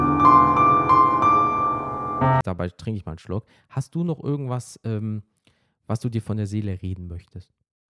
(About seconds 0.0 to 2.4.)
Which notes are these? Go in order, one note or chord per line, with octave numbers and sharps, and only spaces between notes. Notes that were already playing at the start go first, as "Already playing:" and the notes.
Already playing: E1 E2 D3 D6
D6
C6
D6
C6
D6
C3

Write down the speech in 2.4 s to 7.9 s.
Dabei trinke ich mal einen Schluck. Hast du noch irgendwas, ähm, was du dir von der Seele reden möchtest?